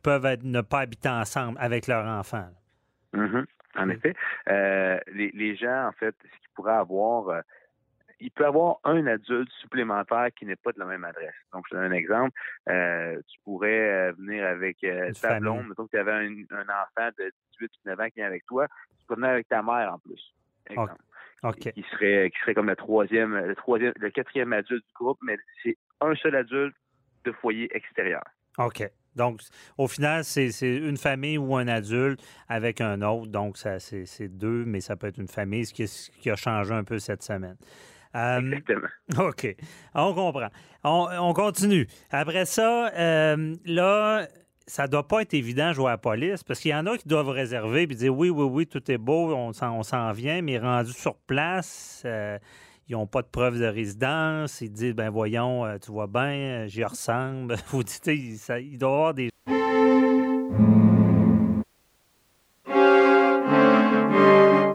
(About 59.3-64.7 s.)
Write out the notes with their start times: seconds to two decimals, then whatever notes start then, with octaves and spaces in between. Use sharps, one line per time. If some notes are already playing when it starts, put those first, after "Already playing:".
59.49 C4 A4
60.52 F2 A2 G#3
62.70 C#4 G4 C5 F5
63.47 D3 A3 C4 C#4
64.10 D3 G3 C#4 G4 D#5 C6